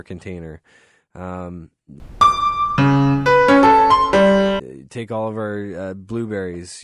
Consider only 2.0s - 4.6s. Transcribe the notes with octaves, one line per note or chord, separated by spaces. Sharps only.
D6
C#3
B4
C#4
A4
C6
G3